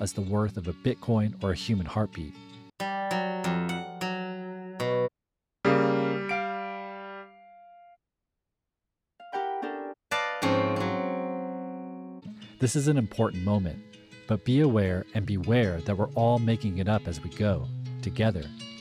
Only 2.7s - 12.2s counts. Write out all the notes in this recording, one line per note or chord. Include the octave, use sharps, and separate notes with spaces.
G3
F#3
F2
F#5
F#3
B2
C#3 G3 A#3
F5 D7
F5
E4 G4 A#4 F#5 G5 B5
C#4 D4 G4 A4 A#4
B4 D5 D#5 F5 A5
G#2 F3 C4 C#4
F#3 C4